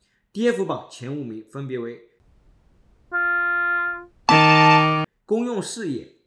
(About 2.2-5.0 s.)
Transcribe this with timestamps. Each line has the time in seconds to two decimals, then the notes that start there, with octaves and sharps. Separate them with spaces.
3.13 F4
4.29 D#3 A5 D6